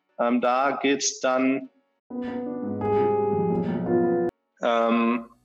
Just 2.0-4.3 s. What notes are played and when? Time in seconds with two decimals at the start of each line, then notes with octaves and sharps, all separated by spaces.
2.10 B3
2.28 B3
2.46 D4
2.62 G#2
2.80 G3 G#4
2.97 C3
3.16 G3
3.33 F2
3.50 B1
3.68 B1
3.85 B3 F4
4.03 B3